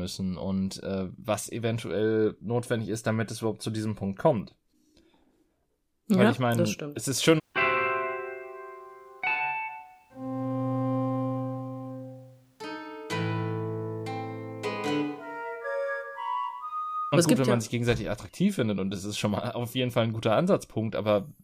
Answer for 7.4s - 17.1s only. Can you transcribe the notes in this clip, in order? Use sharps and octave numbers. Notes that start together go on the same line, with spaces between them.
F#4 G4 C5 E5
F#5 A5
B2 C4
D#4 A4
A2 E3 B4
C4
G#3 B3
D3 B3 F#5
A#4 E5
A#4 C#5 D6 G#6
A#5 B5 C#6
D#6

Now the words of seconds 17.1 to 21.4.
und gut, wenn man ja- sich gegenseitig attraktiv findet und es ist schon mal auf jeden Fall ein guter Ansatzpunkt, aber